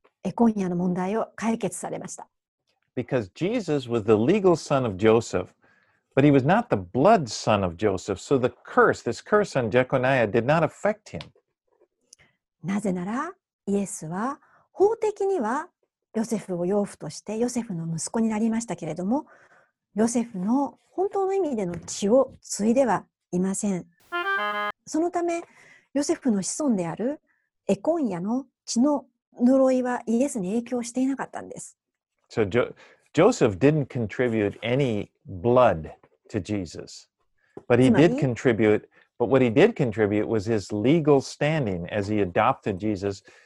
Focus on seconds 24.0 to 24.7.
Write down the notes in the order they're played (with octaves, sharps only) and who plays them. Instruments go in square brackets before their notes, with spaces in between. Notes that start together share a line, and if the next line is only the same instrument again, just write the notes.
[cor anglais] F4
G4
G#3
G#3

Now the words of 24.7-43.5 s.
そのためヨセフの子孫であるエコンヤの血の呪いはイエスに影響していなかったんです。So jo- Joseph didn't contribute any blood to Jesus, but he did contribute. But what he did contribute was his legal standing as he adopted Jesus.